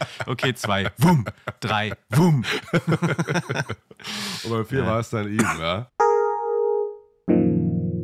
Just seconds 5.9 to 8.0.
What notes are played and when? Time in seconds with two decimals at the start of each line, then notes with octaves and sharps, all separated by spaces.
6.00 G#4 A#4
7.28 F#2 A#2 D#3 F3